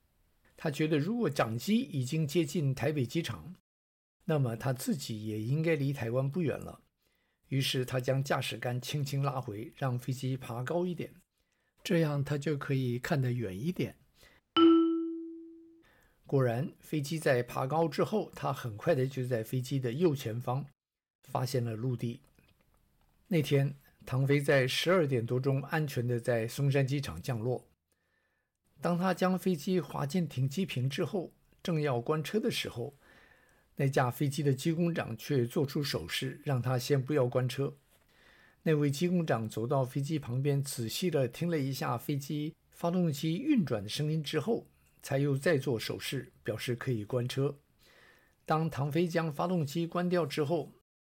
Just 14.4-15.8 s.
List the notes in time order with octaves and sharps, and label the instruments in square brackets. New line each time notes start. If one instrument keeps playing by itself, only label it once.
[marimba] E4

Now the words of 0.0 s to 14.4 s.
他觉得如果长机已经接近台北机场，那么他自己也应该离台湾不远了。于是他将驾驶杆轻轻拉回，让飞机爬高一点，这样他就可以看得远一点。